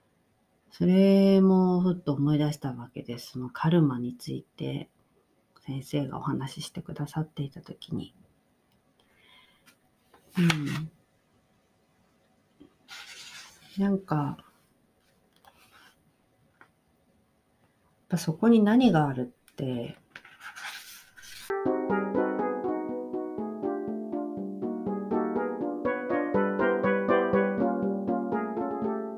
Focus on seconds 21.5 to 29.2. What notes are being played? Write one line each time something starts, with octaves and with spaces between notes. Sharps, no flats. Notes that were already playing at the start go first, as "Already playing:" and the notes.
Already playing: G4 A4
C4 D#4 F#4
G3 G#4 A#4
C4 D#4 F#4 A4 B4
B3 G#4
D#4 F#4
B3
D#4 F#4
A3 G#4
D4 F4 G4
A3
D4 F4
G3
A#3 D#4 F#4
G3 G#4
A#3 D#4 F#4 G4 A4
B3 G#4 A#4
D4 F4
B3 B4 C#5
D4 F4 C#5 D#5
G3 A4 B4
B3 E4 G4 A#4 C5
G3 B4 C#5
B3 E4 G4 C5 D5
G3 B4 C#5
A#3 C#4 F4
G3
A#3 C#4 F4
A3 G#4 A#4
C#4 F4 A4
G#4
A3 G4 A4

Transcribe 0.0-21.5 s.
それもふっと思い出したわけです。そのカルマについて、先生がお話ししてくださっていたときに。うん。なんか、ぱそこに何があるって、